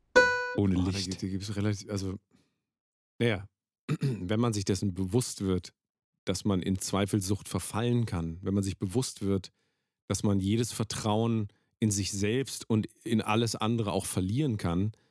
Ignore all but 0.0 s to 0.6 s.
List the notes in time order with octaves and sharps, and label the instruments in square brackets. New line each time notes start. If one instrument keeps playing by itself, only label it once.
[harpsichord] B4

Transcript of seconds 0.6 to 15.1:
Ohne oh, da Licht. gibt- da gibt's relativ, also, naja, wenn man sich dessen bewusst wird, dass man in Zweifelssucht verfallen kann, wenn man sich bewusst wird, dass man jedes Vertrauen in sich selbst und in alles andere auch verlieren kann,